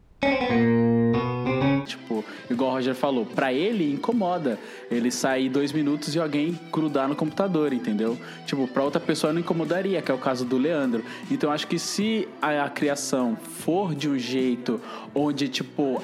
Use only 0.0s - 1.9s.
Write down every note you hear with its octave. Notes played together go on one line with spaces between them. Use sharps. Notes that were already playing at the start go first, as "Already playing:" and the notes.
C#4
C4
B3
A#2 A#3
B2 B3
C3 C4
C#3 C#4